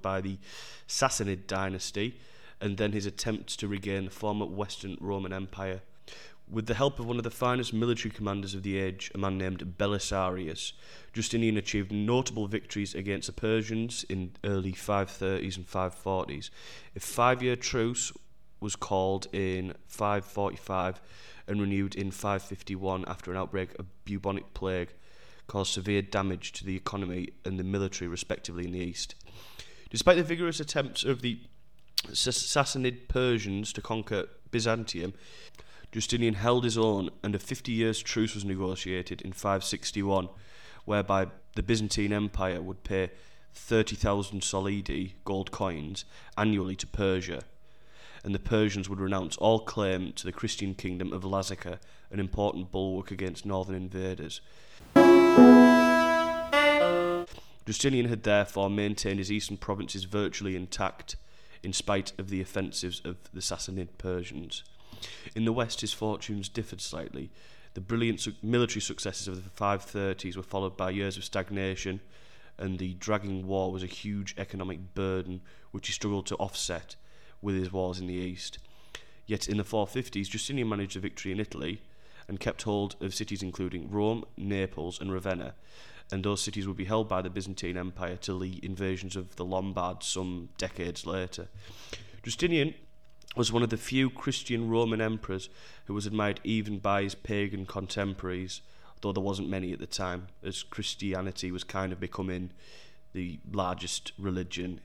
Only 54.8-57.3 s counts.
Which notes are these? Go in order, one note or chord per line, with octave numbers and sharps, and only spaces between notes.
C#4 E4 F4
B3 G#4
D4
F3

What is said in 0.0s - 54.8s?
by the Sassanid dynasty, and then his attempts to regain the former Western Roman Empire. With the help of one of the finest military commanders of the age, a man named Belisarius, Justinian achieved notable victories against the Persians in early 530s and 540s. A five-year truce was called in 545 and renewed in 551 after an outbreak of bubonic plague caused severe damage to the economy and the military, respectively, in the east. Despite the vigorous attempts of the Sassanid Persians to conquer Byzantium, Justinian held his own, and a 50 years truce was negotiated in 561, whereby the Byzantine Empire would pay 30,000 solidi, gold coins, annually to Persia, and the Persians would renounce all claim to the Christian kingdom of Lazica, an important bulwark against northern invaders.